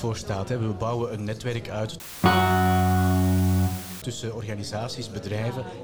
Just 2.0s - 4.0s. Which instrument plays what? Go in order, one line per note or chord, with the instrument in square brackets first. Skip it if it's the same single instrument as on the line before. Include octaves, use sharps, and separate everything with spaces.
[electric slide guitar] F#2 F#4